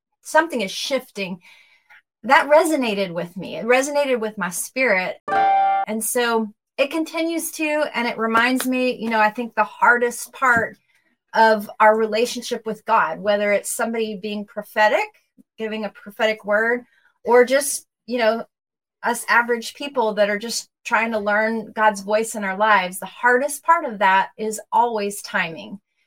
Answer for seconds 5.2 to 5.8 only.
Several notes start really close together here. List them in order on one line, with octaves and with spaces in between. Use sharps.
D5 G5 F5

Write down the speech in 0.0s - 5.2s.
something is shifting. That resonated with me. It resonated with my spirit.